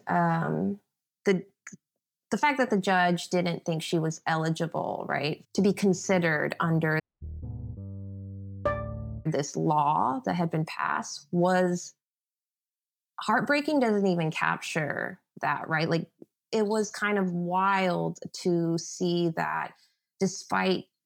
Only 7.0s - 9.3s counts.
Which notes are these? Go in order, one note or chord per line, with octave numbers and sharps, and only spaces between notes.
D#1
D1 G#2 B2
G2
A1 D2 A2 D5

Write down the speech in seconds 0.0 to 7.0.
Um, the the fact that the judge didn't think she was eligible, right, to be considered under